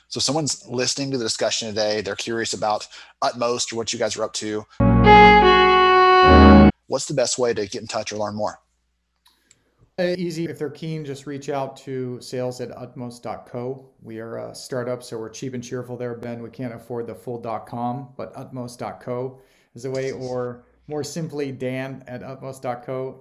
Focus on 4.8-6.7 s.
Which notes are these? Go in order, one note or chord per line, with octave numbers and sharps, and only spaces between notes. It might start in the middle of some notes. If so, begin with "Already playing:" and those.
Already playing: A#1 A#2 F#3 A#3 C#4
G#4
F#4
D#2 D#3 G#3 C#4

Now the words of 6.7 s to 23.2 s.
What's the best way to get in touch or learn more? Uh, easy. If they're keen, just reach out to sales at utmost.co. We are a startup, so we're cheap and cheerful there, Ben. We can't afford the full .com, but utmost.co is a way, or more simply, Dan at utmost.co.